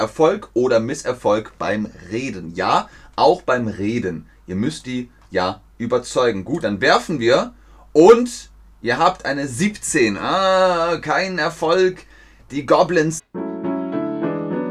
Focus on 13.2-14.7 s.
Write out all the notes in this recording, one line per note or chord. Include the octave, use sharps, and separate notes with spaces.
F#3 A3 C#4 E4
F#3 C#4 E4
D3 A3 E4
E3 G#3 D4
F#3 B3 D4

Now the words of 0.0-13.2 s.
Erfolg oder Misserfolg beim Reden. Ja, auch beim Reden. Ihr müsst die ja überzeugen. Gut, dann werfen wir und ihr habt eine 17. Ah, kein Erfolg. Die Goblins